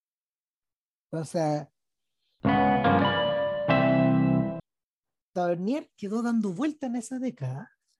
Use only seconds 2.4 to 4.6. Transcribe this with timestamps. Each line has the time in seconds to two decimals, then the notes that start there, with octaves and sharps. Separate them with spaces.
2.45 C#2 C#3 B3
2.84 G2 C#3 F3 A#3
3.02 D5 B5
3.68 C2 E3 C4 E5